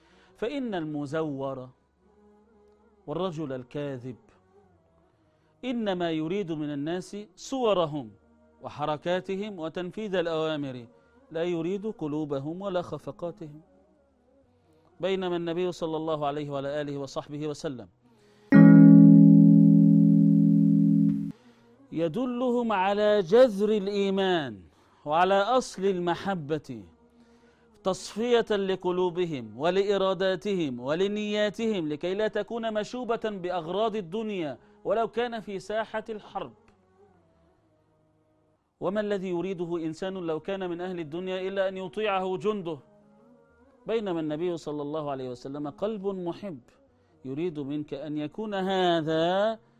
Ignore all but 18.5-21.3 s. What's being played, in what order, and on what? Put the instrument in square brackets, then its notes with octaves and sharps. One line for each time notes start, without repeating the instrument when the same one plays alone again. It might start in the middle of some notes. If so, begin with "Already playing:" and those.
[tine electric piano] E3 G#3 C#4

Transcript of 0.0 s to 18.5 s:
فإن المزور والرجل الكاذب إنما يريد من الناس صورهم وحركاتهم وتنفيذ الأوامر لا يريد قلوبهم ولا خفقاتهم. بينما النبي صلى الله عليه وعلى آله وصحبه وسلم